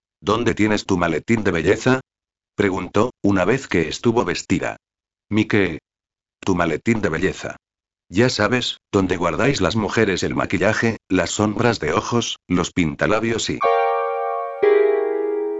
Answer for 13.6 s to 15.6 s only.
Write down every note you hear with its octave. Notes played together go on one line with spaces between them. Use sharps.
A#4 C#5 F5 G5 C#6 D6
E4 G4 G#4 A#4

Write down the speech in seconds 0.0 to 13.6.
¿Dónde tienes tu maletín de belleza? preguntó, una vez que estuvo vestida. ¿Mi qué? Tu maletín de belleza. Ya sabes, donde guardáis las mujeres el maquillaje, las sombras de ojos, los pintalabios y